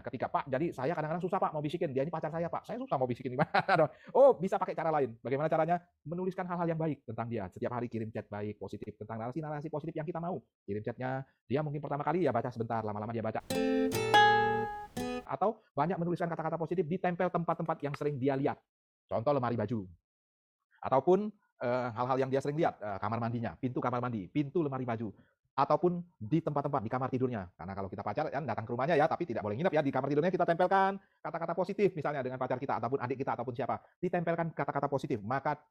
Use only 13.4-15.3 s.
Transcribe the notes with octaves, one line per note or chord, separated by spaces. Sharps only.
A3 C4
A#2 G3 A4
G#4
B3 G#4